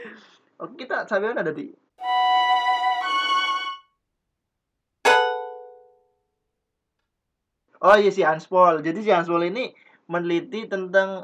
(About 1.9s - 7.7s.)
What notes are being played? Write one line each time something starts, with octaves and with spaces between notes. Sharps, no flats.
F#5 B5
C#6 F#6
G#4 A4 B4 F#5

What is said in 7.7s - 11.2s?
Oh iya si Hans Paul. Jadi si Hans Paul ini meneliti tentang